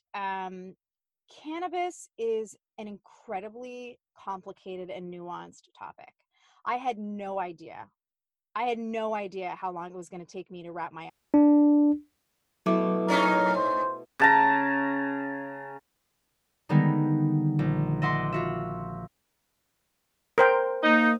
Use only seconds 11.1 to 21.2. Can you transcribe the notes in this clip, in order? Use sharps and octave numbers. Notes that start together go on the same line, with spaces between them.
D4
B2 F#3 A3 E4 D6
A2 C#4 D#4 A#4
C5
C#3 A5 A#5
D3 D#3 G3 G#3 B3 D#4
A#1
D#5 E5 F#5 C6 D6
F4 F#4 E5
A#4 C5 G5
A#3 D#4